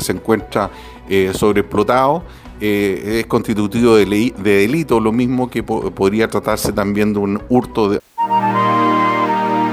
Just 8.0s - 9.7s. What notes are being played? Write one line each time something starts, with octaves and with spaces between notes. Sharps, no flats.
A#2 G3 A#3 D#4 A#5
A#5
A5
C6
A#5